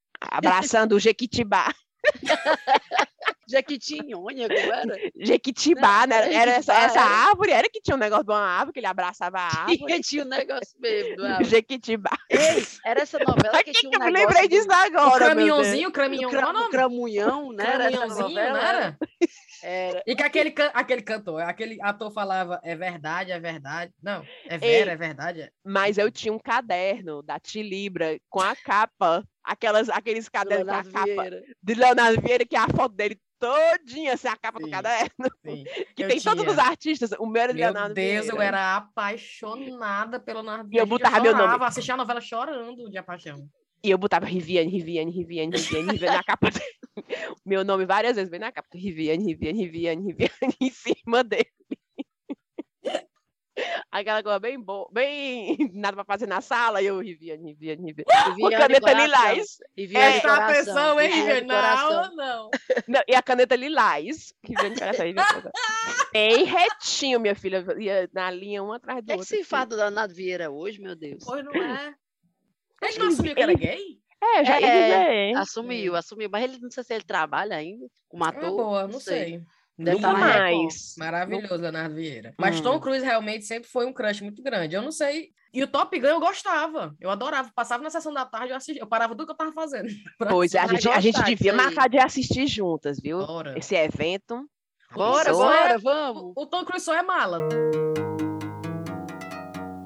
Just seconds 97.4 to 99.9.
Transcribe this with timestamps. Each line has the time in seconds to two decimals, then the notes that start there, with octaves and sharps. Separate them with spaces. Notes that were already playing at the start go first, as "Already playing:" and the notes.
Already playing: D#3 E5
97.50 A#3
97.73 D#3
97.96 G#2
98.19 G#2
98.41 G#2
98.64 E3
98.86 F#2
99.08 F#2
99.21 E5
99.31 F#2 D#5
99.54 F#2